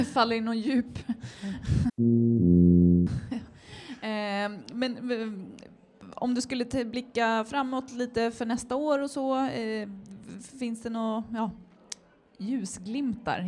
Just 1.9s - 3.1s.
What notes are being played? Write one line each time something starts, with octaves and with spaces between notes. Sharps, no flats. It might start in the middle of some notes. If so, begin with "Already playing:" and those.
A#2
F2